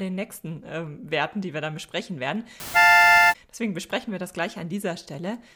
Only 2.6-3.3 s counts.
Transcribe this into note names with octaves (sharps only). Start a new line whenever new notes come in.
F5 A5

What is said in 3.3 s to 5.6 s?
Deswegen besprechen wir das gleich an dieser Stelle.